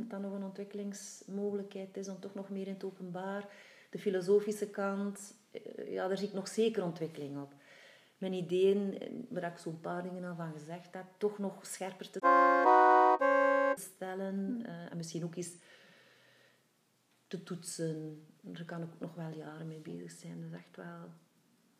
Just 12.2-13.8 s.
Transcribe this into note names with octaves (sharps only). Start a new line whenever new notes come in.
C#4 F4 C5
D#4 F#4 B4
C#4 C5 C#5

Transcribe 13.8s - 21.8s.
stellen. Mm. Uh, en misschien ook eens te toetsen. Daar kan ik ook nog wel jaren mee bezig zijn. Dat is echt wel...